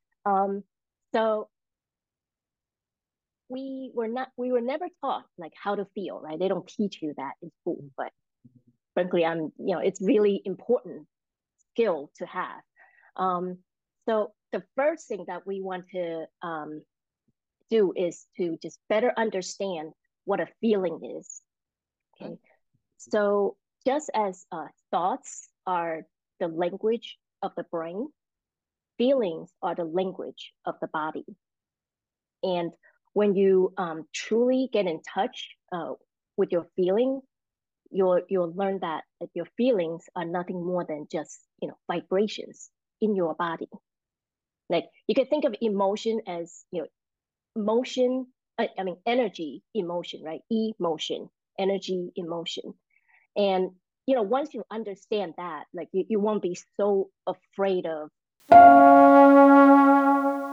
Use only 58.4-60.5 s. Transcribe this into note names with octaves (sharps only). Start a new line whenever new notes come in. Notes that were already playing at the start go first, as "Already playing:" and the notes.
C#4 F5